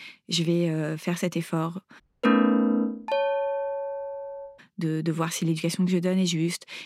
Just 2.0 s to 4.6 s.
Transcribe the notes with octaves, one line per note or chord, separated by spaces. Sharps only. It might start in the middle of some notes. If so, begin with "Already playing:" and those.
A3 B3 C#4 D#4 A#4 B4
C#5 A5